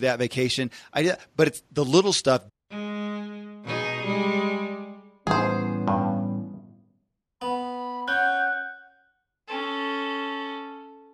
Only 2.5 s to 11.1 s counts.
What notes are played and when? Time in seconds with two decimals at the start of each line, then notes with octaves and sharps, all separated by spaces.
2.70 G#3
3.64 B2 D#4 G#4
4.03 G3 G#3
5.27 A2 E3 G3 B3 C#4 G#4 C5
5.88 G2
7.42 B3 B5
8.08 C#4 F#5 F#6 G6
9.48 C#4 A4